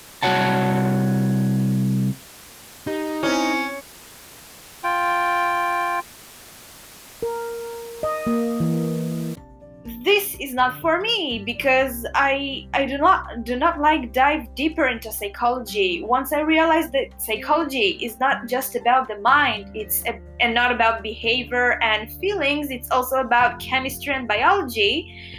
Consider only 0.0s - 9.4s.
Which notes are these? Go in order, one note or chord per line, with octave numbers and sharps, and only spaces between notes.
C2 F2 F#4 C#5 F#5 A5
D#4 G4
C4 C#4 E4
F4 G5
A#4
D#5
A#3
E3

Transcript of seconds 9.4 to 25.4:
this is not for me because I I do not do not like dive deeper into psychology. Once I realized that psychology is not just about the mind, it's a, and not about behavior and feelings. It's also about chemistry and biology,